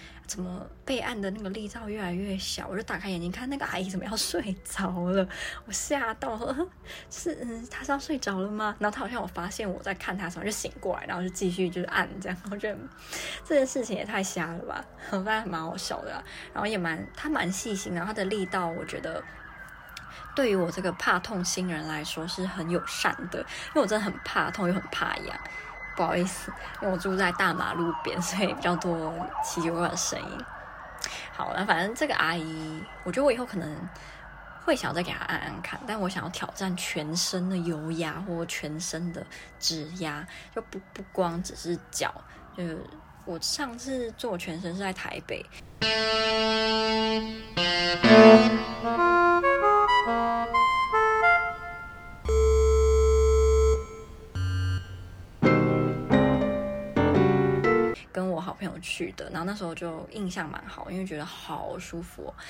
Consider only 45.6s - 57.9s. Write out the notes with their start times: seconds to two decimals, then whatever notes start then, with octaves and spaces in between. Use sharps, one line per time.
45.82 A3
47.57 F3
48.04 A#2 A3 B3
48.84 A#3
48.97 F4
49.43 C#5
49.62 G#4
49.88 B5
50.07 A#3
50.54 C6
50.93 A4
51.22 F5
52.25 C#2 A4
54.35 F#2
55.42 B2 D#3 G3 C5 E6 C7
56.10 C#2 G#3 C4 D5 A#6
56.41 D5
56.96 F1 D4
57.13 C#3 G3 F#4
57.64 A#3 F4 A4 E6 B6